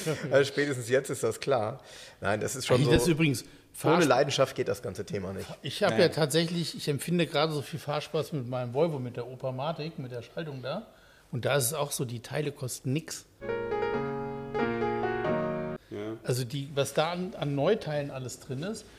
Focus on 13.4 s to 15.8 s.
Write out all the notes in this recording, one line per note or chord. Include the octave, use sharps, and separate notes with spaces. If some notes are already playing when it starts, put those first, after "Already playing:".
Already playing: A#2 G#3 C#5
A#4
G#4
A#4
C#3 A#3 G#4
G#4
A#2 A#3 A#4
G#4
F#4
D#3 F#3 A#3 D#4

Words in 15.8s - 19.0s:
Ja. Also die, was da an, an Neuteilen alles drin ist.